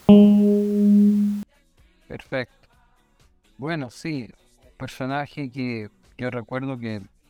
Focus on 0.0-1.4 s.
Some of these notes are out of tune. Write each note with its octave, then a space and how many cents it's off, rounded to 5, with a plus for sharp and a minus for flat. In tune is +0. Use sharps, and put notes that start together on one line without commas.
G#3 -20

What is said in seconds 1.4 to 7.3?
Perfecto. Bueno, sí, personaje que yo recuerdo que en